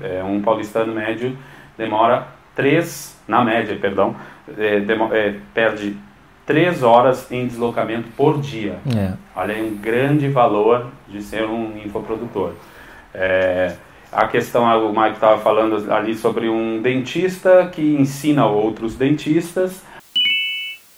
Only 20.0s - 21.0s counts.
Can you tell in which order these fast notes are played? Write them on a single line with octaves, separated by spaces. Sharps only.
F#7 D#7 C#7 E7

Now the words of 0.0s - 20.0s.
é, um paulistano médio demora três, na média, perdão, é, demo- é, perde três horas em deslocamento por dia. É. Olha aí um grande valor de ser um infoprodutor. É, a questão, o Mike estava falando ali sobre um dentista que ensina outros dentistas